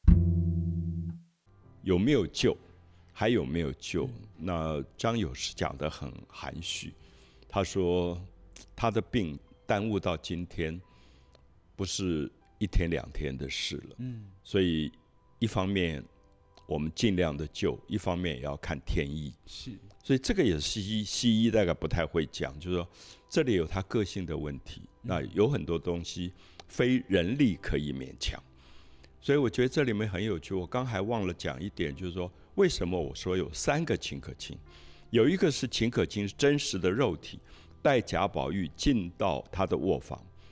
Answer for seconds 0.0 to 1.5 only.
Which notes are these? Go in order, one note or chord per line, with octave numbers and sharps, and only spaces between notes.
F2 E3